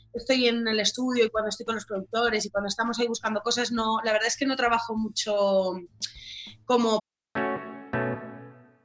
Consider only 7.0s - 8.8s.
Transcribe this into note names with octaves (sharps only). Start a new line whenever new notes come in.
A3 C#4 F#4 C#5
B2 A3 C#4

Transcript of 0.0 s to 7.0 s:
estoy en el estudio y cuando estoy con los productores y cuando estamos ahí buscando cosas, no, la verdad es que no trabajo mucho como